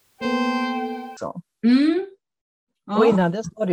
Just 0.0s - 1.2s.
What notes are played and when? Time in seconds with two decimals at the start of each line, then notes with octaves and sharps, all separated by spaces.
0.21 A#3 B3 A4 C5 G5